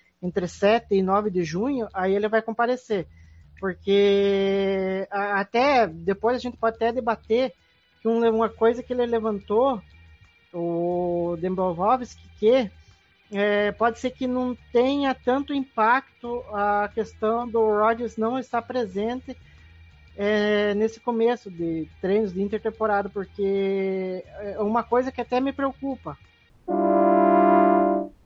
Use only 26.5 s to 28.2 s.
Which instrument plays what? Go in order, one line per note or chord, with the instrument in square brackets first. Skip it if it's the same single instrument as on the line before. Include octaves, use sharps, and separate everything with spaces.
[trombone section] G3 D4 E4 F4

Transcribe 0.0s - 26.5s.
entre 7 e 9 de junho, aí ele vai comparecer. Porque até depois a gente pode até debater que um- uma coisa que ele levantou, o Dembowski, que é, pode ser que não tenha tanto impacto a questão do Rodgers não estar presente é, nesse começo de treinos de intertemporada, porque é uma coisa que até me preocupa,